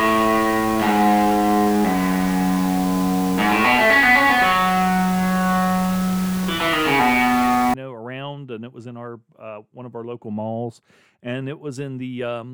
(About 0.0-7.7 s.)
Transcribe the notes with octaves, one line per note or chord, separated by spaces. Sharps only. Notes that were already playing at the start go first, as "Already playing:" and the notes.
Already playing: A2
G#2
F#2
G#2
A2
B2
A3
C#4
B3
C#4
B3
F#3
E3
E3
D#3
C#3
B2